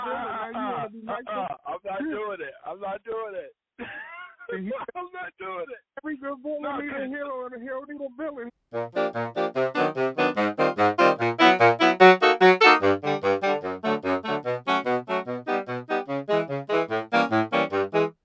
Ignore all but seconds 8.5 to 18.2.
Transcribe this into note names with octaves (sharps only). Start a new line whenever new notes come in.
A#2
F3 A#3 D4 G4
A#2
F3 A#3 D4 G4
C3
D#3 F#3 B3 D4
C3
D#3 F#3 B3 D4
G#2
D#3 G3 C4 F4
G#2
D#3 G3 C4 F4
A#2
F#3 B3 E4
A#2
F#3 B3 E4
F#3
A#3 D#4 F#4 A4
F#3
A#3 D#4 F#4 A4
G2
D3 G3
G2
D3 G3
F#2
D3 F#3 A3
F#2
D3 F#3 A3
B2
F#3 A3 C#4 F#4
B2
F#3 A3 C#4 F#4
B2
G3 B3 D#4 G4
B2
G3 B3 D#4 G4
C#3
E3 G#3
C#3
E3 G#3
A2
E3 G3 A#3 C#4
A2
E3 G3 A#3 C#4
G2
E3 G#3